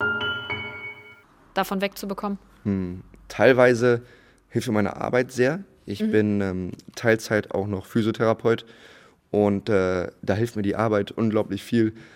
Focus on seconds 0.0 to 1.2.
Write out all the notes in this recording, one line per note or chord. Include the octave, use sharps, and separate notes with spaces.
F6
F#7
C#7